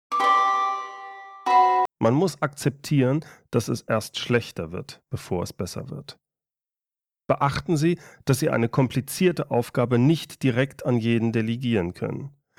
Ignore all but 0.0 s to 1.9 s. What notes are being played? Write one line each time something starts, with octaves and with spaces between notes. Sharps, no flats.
D6
G4 D5 C6
F#4 C5 B5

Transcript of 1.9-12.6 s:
Man muss akzeptieren, dass es erst schlechter wird, bevor es besser wird. Beachten Sie, dass Sie eine komplizierte Aufgabe nicht direkt an jeden delegieren können.